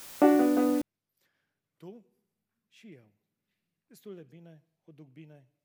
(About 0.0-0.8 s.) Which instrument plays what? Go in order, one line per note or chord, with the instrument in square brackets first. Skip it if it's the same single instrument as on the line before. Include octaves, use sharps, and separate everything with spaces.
[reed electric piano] D4 [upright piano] F#4
[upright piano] B3
B3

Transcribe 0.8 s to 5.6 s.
Tu și eu. Destul de bine, o duc bine,